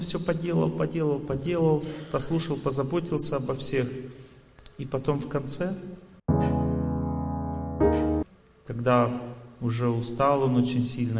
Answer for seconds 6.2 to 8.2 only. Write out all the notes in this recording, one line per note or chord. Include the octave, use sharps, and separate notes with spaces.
E2 C#3 G#3 C#4
D#2 D#3 A#3 D#4 G#4